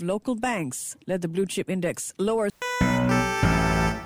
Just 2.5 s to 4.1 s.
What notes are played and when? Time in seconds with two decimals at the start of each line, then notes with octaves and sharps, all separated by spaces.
2.62 B4
2.80 B1
3.09 G4 A4
3.42 A1 F#2